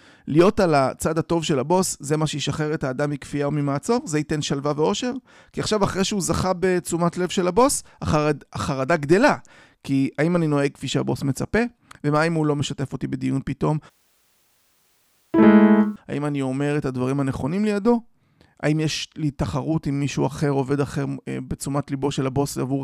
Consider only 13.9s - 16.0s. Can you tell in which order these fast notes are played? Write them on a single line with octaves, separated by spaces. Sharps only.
E4 A3 G#3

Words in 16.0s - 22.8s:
האם אני אומר את הדברים הנכונים לידו? האם יש לי תחרות עם מישהו אחר, עובד אחר, אה, בתשומת ליבו של הבוס עבור